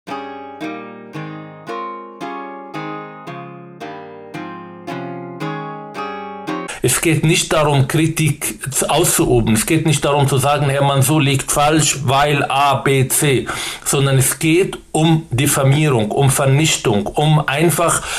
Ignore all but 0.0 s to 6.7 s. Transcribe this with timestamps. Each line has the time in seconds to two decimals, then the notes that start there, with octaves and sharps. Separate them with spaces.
0.07 G2 G3 A#3 C#4 G#4
0.61 A#2 G3 A#3 D#4
1.13 G#2 D#3 G#3 C4 D#4
1.67 G#3 C4 F4 A#4 C#5
2.21 G3 C#4 F4 G#4 C#5
2.74 D#3 G#3 C4 D#4 G#4
3.27 C#3 F3 G#3
3.80 G2 D#3 G3 A#3
4.34 G#2 F3 C4
4.87 C3 F3 G#3 C#4 F4
5.40 D#3 G#3 C#4 G#4 C#5
5.94 G2 G3 C#4 G#4
6.47 F3 C4 D#4 G4 C#5